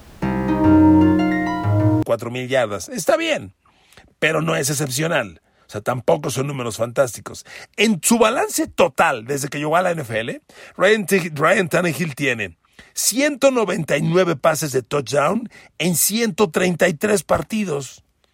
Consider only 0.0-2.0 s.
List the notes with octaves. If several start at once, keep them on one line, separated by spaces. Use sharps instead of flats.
C2
D#4
F#2
F4
F5
A#6
B5
G#2
A#2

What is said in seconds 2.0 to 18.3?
4.000 yardas. Está bien, pero no es excepcional. O sea, tampoco son números fantásticos. En su balance total, desde que llegó a la NFL, Ryan, Tannehill tiene 199 pases de touchdown en 133 partidos.